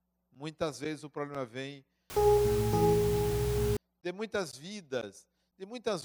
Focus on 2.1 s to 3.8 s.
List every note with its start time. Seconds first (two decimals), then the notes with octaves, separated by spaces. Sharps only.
2.16 B1 G#4
2.45 A2
2.73 E3 G#4
3.02 B1
3.30 B1
3.58 A2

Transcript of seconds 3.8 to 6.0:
de muitas vidas, de muitas